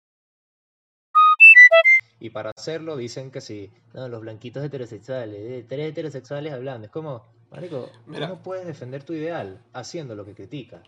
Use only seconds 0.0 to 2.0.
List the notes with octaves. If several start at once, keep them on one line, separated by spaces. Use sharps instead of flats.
D#6
E7
B6
E5
C7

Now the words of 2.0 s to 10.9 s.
Y para hacerlo dicen que si, no, los blanquitos heterosexuales, eh, tres heterosexuales hablando. Es como, marico, Mira. no puedes defender tu ideal haciendo lo que criticas.